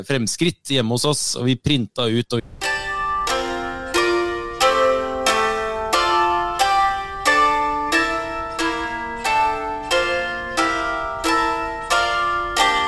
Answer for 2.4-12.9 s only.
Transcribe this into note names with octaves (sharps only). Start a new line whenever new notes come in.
G4 D5 A5
C4 F4 A#4
F4 A#4 D5
A3 C4 G4
A3 E4 G4
F4 A4 D5 F5
G4 D5 G5
D4 A4 D5 A5
E4 A#4 E5 A5
A#3 E4 A#4
D4 A4 E5 G5
A#3 F4 C5 F5
E4 G4 A#4 F5
E4 A#4 E5 A5
F4 A#4 D5 F5
A#3 D4 G4 D5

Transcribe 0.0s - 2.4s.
fremskritt hjemme hos oss. Og vi printa ut, og